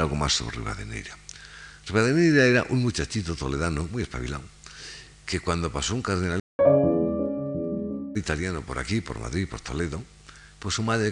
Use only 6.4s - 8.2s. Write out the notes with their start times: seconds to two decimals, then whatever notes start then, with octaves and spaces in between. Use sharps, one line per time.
6.59 C#5
6.65 C#3 D5
6.83 E2
7.01 G#3
7.19 C#4
7.37 C#3
7.54 E2
7.72 G#3
7.90 C#4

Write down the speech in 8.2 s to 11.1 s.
italiano por aquí, por Madrid, por Toledo, pues su madre,